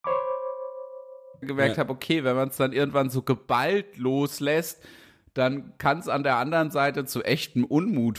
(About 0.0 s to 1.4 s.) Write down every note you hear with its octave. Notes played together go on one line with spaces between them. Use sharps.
C5 C#5 B5 D6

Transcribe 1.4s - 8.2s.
gemerkt ja. habe, okay, wenn man es dann irgendwann so geballt loslässt, dann kann es an der anderen Seite zu echtem Unmut